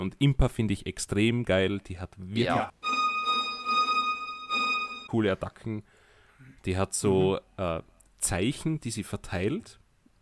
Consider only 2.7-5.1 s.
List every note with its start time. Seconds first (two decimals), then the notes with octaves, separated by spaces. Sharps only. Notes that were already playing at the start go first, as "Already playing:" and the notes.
2.83 D#6
3.25 D#6
3.67 D#6
4.52 D#6